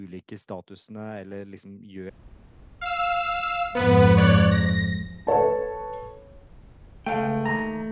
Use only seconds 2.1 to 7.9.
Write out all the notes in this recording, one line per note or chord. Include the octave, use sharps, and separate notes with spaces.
F5 E6
F2 G#2 B3 B4
C#5 D5 F#6
A#6
A4 B4 C#5 A5
C#2 A3 F5 G5
D#2 A#5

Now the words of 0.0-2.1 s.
ulike statusene, eller liksom gjør